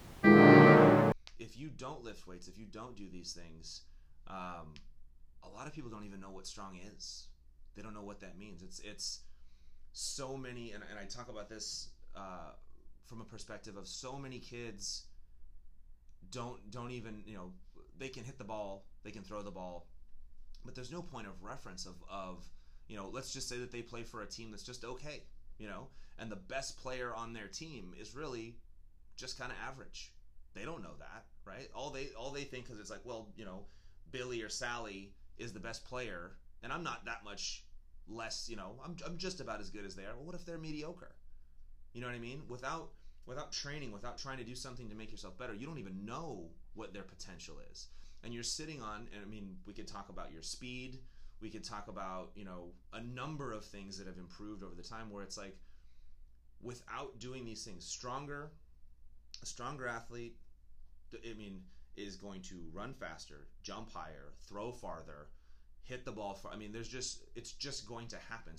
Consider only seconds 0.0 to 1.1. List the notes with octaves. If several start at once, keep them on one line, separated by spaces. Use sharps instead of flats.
A#2 D3 D#3 F#3 G#3 E4 F4 G4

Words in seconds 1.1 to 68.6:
if you don't lift weights, if you don't do these things, um, a lot of people don't even know what strong is. They don't know what that means. It's it's so many, and, and I talk about this uh, from a perspective of so many kids don't don't even you know they can hit the ball, they can throw the ball, but there's no point of reference of of you know let's just say that they play for a team that's just okay, you know, and the best player on their team is really just kind of average. They don't know that, right? All they all they think is it's like, well, you know, Billy or Sally is the best player, and I'm not that much less, you know, I'm, I'm just about as good as they are. Well, what if they're mediocre? You know what I mean? Without without training, without trying to do something to make yourself better, you don't even know what their potential is. And you're sitting on, and I mean, we could talk about your speed. We could talk about, you know, a number of things that have improved over the time where it's like, without doing these things, stronger, a stronger athlete, I mean, is going to run faster, jump higher, throw farther, hit the ball far. I mean, there's just, it's just going to happen.